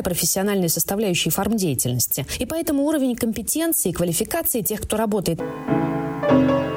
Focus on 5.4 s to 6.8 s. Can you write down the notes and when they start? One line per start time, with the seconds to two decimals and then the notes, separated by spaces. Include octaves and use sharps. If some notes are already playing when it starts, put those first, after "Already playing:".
Already playing: D2 C3 D#3 B4
5.68 D2 C#3 E3
6.23 D5
6.28 F2 C3 D#3 C#5
6.48 C#5